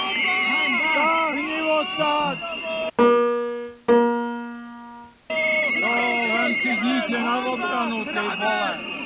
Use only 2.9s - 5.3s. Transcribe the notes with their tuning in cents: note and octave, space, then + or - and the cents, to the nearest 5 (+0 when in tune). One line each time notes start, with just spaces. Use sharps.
A#3 +45
A#3 +30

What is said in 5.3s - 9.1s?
No, vem si dítě na obranu, ty vole!